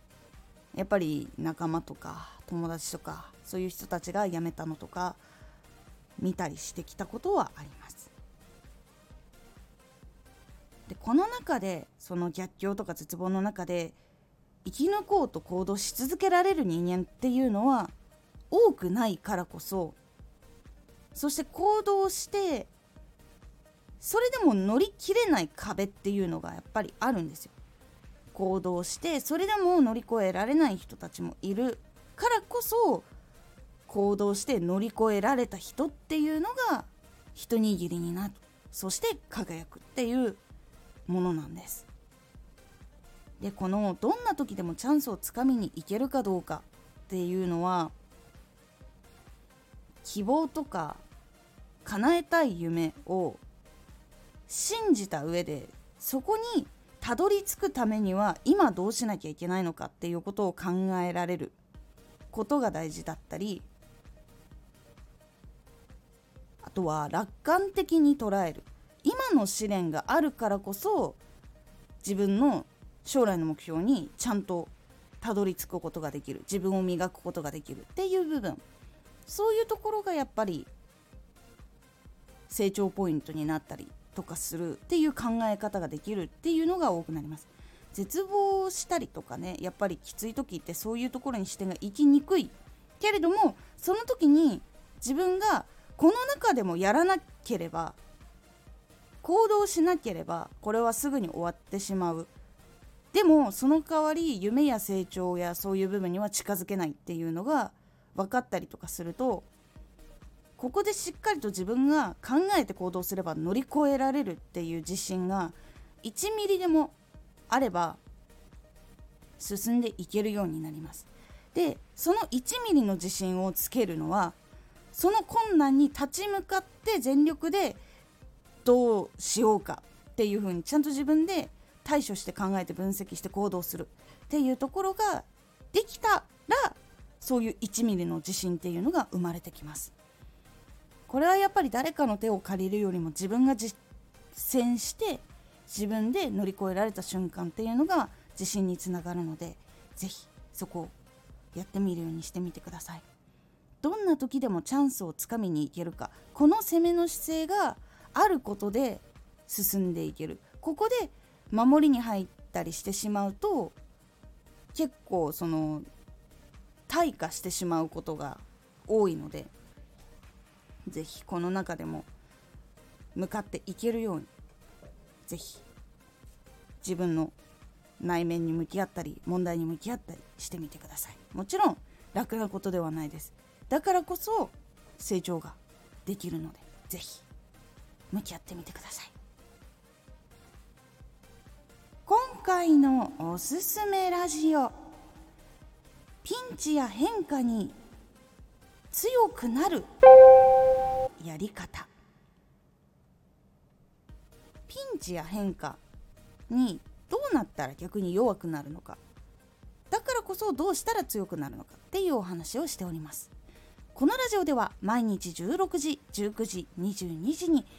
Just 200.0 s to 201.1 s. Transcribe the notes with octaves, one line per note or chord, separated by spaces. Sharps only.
C5 G5